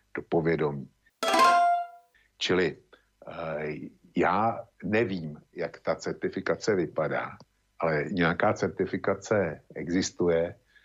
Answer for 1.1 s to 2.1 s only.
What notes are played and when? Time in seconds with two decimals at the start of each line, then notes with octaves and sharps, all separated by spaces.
1.23 E5
1.28 G4
1.33 E4
1.39 C5
1.44 F5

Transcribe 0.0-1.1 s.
do povědomí.